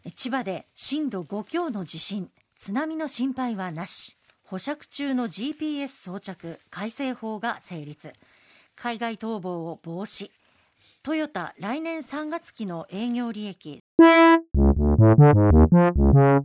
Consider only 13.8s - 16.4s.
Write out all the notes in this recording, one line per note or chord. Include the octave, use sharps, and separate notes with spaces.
E4
C#2
D2
A2
D3
G#2
D#2
F3
C#2
C#3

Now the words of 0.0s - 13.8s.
千葉で震度5強の地震。津波の心配はなし。保釈中の GPS 装着。改正法が成立。海外逃亡を防止。トヨタ来年3月期の営業利益。